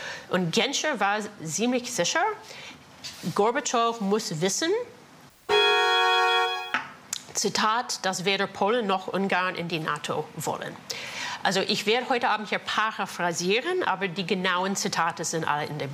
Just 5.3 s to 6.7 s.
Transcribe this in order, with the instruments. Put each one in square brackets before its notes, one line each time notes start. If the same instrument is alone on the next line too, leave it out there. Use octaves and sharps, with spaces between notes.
[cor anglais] F#4 [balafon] G#4 [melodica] A#4 [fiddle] G#5